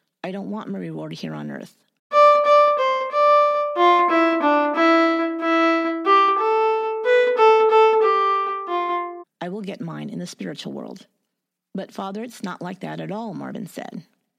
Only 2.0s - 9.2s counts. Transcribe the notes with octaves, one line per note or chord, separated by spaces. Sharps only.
D5
D5
C5
D5
F4
E4
D4
E4
E4
G4
A4
B4
A4
A4
G4
F4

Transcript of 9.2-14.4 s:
I will get mine in the spiritual world. But, Father, it's not like that at all, Marvin said.